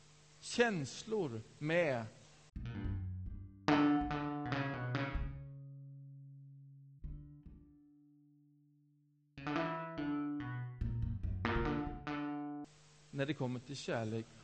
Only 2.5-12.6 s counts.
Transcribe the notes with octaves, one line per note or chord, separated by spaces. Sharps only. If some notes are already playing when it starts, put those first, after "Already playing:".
B2
A#2
G2
F#2
G2
D3
C#3
D3
B2
C#3
B2
C#3
C#3
D3
D3
C#3
D3
E3
D3
B2
A#2
F#2
F#2
A#2
C#3
D3
C#3
D3